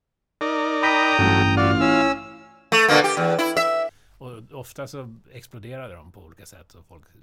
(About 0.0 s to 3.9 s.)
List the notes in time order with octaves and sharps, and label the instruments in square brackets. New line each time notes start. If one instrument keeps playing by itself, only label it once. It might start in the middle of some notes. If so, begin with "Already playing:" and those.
[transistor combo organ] D#4 A#4 D5
[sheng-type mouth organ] G5 A#5 D#6 [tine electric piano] B5 A#6 B6
[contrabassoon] A1 [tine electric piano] G2 [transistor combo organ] F#3 A3
[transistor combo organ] F4 F5 [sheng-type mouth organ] F#4 D5
[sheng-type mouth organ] C#4 E6 [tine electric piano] E4
[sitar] A3
B2 D3 A#3
G4
E2
E4
E5